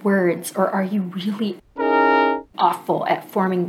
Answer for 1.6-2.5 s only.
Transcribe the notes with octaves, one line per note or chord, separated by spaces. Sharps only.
C#4 D#4 E4 G#4 A#4